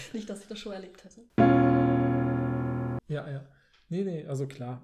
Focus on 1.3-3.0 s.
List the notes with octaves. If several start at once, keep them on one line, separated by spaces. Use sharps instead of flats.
E1 C#4 F4